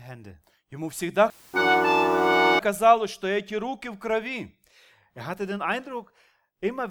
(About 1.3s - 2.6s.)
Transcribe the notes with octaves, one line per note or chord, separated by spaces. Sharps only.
F#2 E3 D4 F#5
A5
F#5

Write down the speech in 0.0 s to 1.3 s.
Hände. Ему всегда